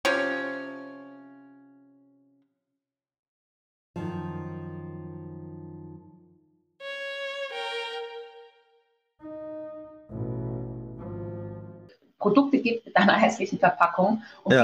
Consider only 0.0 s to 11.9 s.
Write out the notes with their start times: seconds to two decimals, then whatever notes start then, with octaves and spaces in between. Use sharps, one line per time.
0.05 C3 F3 C#4
3.96 F#2 D#3 F3
6.82 C#5
7.52 A#4 G5
9.21 D#4
10.09 A1 B2
10.96 G#1 F3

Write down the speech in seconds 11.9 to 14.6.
Produkte gibt mit einer hässlichen Verpackung und ja.